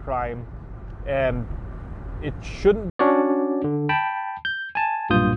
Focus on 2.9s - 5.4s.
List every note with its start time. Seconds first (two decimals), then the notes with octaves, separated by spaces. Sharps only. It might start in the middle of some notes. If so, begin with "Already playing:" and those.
2.99 C#4 D4 F#4 C#5 D5
3.64 D3
3.89 G5 A5 B5
4.45 G6
4.75 G#5 A5
5.10 B1 G2 A#2 F4 D#6 G6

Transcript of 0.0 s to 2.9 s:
crime, and it shouldn't